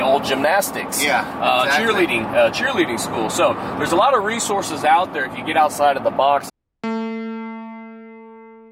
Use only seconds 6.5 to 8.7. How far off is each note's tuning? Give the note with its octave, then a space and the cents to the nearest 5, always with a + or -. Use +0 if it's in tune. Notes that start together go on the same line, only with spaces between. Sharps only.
A3 +30